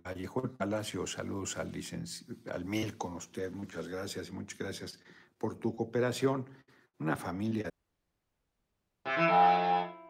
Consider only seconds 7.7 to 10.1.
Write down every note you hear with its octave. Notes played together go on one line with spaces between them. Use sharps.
C3
E3
F2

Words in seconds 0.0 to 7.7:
Vallejo del Palacio. Saludos al, al Mil con usted. Muchas gracias y muchas gracias por tu cooperación. Una familia